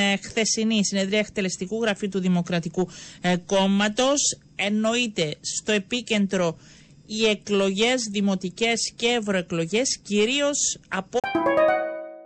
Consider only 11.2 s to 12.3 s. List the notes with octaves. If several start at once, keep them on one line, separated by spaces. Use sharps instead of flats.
G5
E4
C#5
D#5
F#5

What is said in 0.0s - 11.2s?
ε, χθεσινή συνεδρία εκτελεστικού γραφείου του Δημοκρατικού ε, Κόμματος εννοείται στο επίκεντρο οι εκλογές δημοτικές και ευρωεκλογές κυρίως από